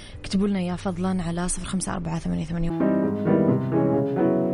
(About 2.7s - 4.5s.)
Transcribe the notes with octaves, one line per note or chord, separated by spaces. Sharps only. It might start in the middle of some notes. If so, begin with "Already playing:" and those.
Already playing: E3
G3 C4 D#4
G#2
D#3 G3 B3 E4
C3
E3 G#3 C#4
C#3
F#3 B3 E4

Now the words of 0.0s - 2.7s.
اكتبوا لنا يا فضلا على صفر خمسة أربعة ثمانية,